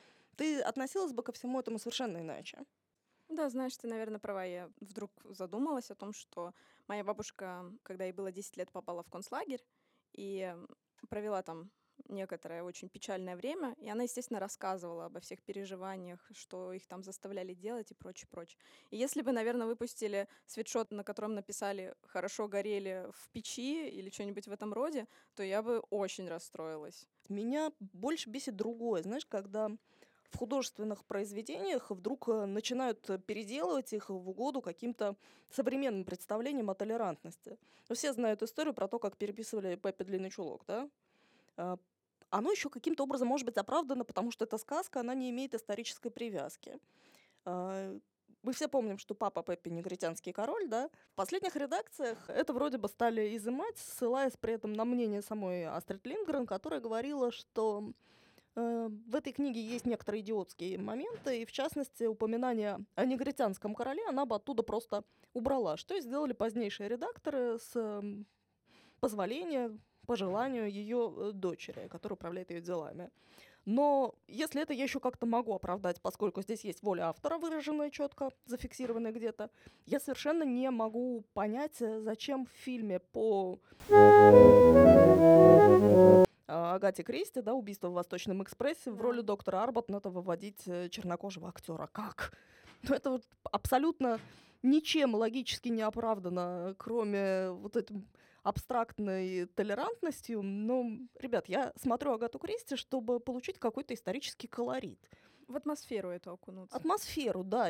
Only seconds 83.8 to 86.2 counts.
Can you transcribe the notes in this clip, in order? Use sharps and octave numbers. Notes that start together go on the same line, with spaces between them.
G#2 G#4
G#2
E2 B4
E2
F#2 C#5
E5
E3 C#5
F#4
E3 E4
G#2 F#4
G#2 G#4
F#4
G#2 G#3
F#3
G#2